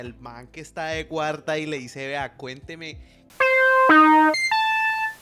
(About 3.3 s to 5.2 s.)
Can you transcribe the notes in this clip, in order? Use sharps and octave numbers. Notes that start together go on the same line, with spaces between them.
C5
D#4
C7
A5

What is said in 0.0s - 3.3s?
al man que está de guarda y le dice, vea, cuénteme.